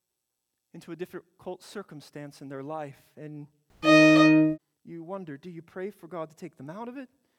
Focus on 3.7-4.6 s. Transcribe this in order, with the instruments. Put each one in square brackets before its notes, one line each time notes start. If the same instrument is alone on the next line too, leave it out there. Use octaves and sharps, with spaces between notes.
[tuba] D#3 [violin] D#5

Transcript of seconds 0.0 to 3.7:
into a difficult circumstance in their life, and